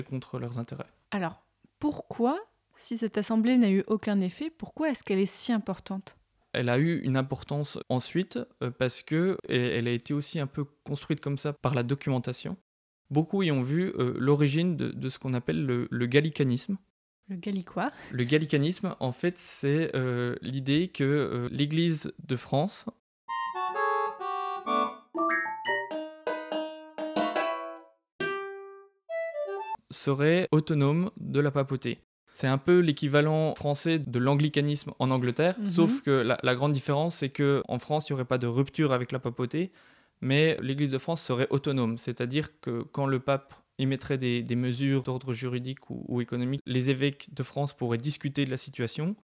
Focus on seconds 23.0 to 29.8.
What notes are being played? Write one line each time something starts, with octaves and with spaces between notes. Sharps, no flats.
A#5 C6
F#4 A5
G#4 A4 C#5
F#4 G4
A3 B3 D4 C#6 D6
E4 F4 E5 D6
E6 G6 G#6 A#6 C7 C#7
A5
G4 D5 A#5 A#6 B6 F#7
D#4
D#4 B4
D#4
D#4
A3 D#4 F4 F#4 B4
E4 B4 C#5 E5 G5
G4
E5
D5
G4
A5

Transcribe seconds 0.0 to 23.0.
contre leurs intérêts. Alors, pourquoi, si cette assemblée n'a eu aucun effet, pourquoi est-ce qu'elle est si importante? Elle a eu une importance ensuite euh, parce que elle a été aussi un peu construite comme ça par la documentation. Beaucoup y ont vu euh, l'origine de, de ce qu'on appelle le, le gallicanisme. Le gallicois Le gallicanisme, en fait, c'est euh, l'idée que euh, l'Église de France